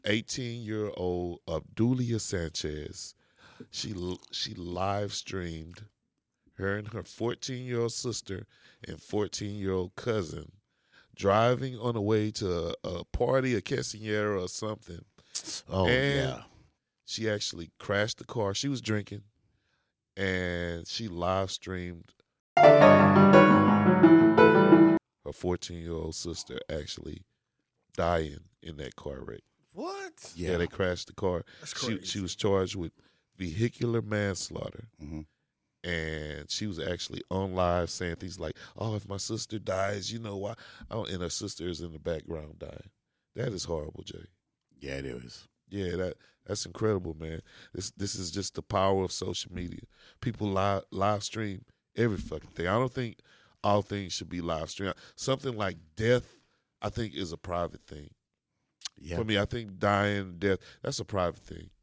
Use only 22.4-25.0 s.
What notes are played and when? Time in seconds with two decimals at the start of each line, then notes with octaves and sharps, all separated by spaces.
22.57 F5
22.63 D3 D5 E5
22.81 G2 C#5 D#5
22.99 G2
23.16 G3
23.33 D#3 B4 C#5
23.51 G#2
23.68 G#2
23.86 F#3
24.03 E3
24.21 A2
24.37 A2 A4 B4
24.54 G3
24.72 E3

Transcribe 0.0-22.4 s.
Eighteen-year-old Obdulia Sanchez, she she live streamed her and her fourteen-year-old sister and fourteen-year-old cousin driving on the way to a, a party, a quinceañera or something. Oh And yeah, She actually crashed the car. She was drinking, and she live streamed